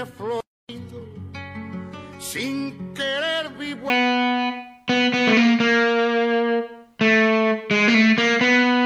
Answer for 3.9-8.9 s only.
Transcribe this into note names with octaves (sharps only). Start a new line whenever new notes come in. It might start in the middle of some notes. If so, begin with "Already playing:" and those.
Already playing: B3
B3
B3
A3
A#3
A#3
A3
G#3
A#3
A3
A#3
B3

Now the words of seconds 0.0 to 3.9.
florido, sin querer vivo